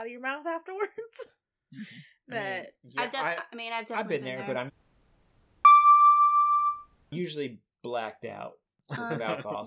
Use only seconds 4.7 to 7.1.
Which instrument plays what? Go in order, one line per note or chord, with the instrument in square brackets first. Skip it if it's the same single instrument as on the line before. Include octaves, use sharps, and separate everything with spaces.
[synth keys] D6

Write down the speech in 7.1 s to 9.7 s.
usually blacked out because of Uh, alcohol.